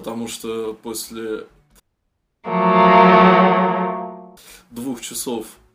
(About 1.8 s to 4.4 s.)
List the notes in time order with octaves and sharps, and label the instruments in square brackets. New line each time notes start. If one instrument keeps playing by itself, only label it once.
[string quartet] F3 F#3 A3 A#3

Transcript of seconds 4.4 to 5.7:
двух часов